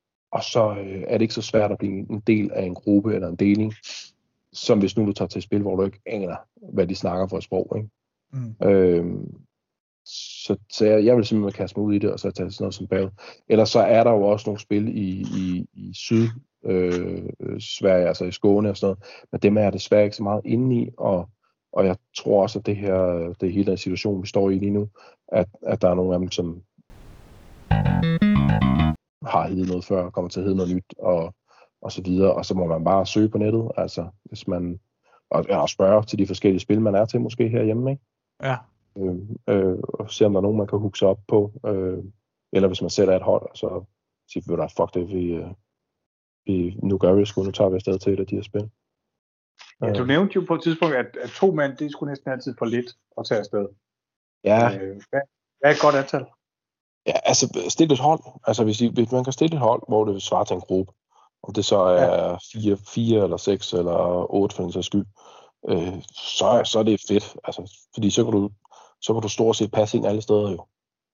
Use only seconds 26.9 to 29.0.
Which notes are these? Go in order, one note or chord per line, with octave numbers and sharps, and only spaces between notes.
G#1
F1
E3
G#3
C#2
G#1
C2
D#2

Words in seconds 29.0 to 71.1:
har heddet noget før, kommer til at hedde noget nyt, og, og så videre, og så må man bare søge på nettet, altså hvis man, og, og spørge til de forskellige spil, man er til måske herhjemme, ikke? Ja øh, øh, og se om der er nogen, man kan hugge sig op på. Øh, eller hvis man sætter et hold, så siger vi, at fuck det, vi, øh, vi, nu gør vi det sgu, nu tager vi afsted til et af de her spil. Ja, du nævnte jo på et tidspunkt, at, at to mand, det skulle næsten altid for lidt at tage afsted. Ja. Øh, hvad, hvad er et godt antal? Ja, altså stille et hold. Altså hvis, I, hvis man kan stille et hold, hvor det svarer til en gruppe, om det så er ja. fire, fire eller seks eller otte for en sags skyld, øh, så, så er det fedt. Altså, fordi så kan du så kan du stort set passe ind alle steder jo.